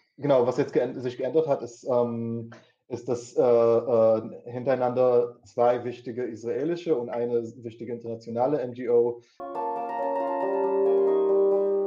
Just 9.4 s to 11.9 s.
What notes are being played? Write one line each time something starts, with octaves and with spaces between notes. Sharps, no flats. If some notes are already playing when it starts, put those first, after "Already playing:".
Already playing: C#4 F4 C#6
A#3 A5
A#3 A5
A#5
C#4 A5
F4 A#5
A5
G3 A#5
A5
G3
A#3 G#5
C6
D#4 C#6
G3
G3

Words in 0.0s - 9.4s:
genau, was jetzt geänd sich geändert hat, ist, ähm, ist, dass äh, äh, hintereinander zwei wichtige israelische und eine wichtige internationale NGO